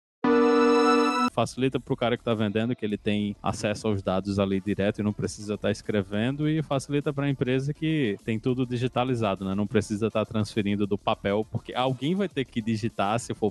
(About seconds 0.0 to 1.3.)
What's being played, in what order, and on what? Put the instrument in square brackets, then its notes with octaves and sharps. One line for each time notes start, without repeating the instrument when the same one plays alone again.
[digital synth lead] B3 [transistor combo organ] D4 [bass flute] A#4 [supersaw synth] E6